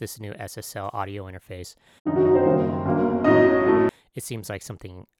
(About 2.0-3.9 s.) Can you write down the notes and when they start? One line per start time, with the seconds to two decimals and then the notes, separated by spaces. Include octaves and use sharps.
2.05 F#1 F#2 D#3 D#4
2.15 F#3 F#4
2.25 D#4
2.35 C4 C5
2.45 F#1 F#2 D#3 G3 A#3
2.85 G1 F#2 F#3 A#3
3.24 A1 A2 F#3 D#4 D#5
3.66 A2 F#3 A3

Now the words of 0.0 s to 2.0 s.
this new SSL audio interface,